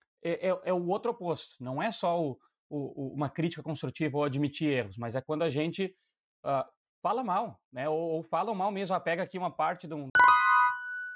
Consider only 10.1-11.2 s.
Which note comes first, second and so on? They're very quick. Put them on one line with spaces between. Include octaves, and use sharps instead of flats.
F#6 B5 C6 D#6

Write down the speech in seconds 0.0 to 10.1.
é, é, é, o outro oposto. Não é só o, o, uma crítica construtiva ou admitir erros, mas é quando a gente uh, fala mal, né, ou, ou fala mal mesmo, ah, pega aqui uma parte de um,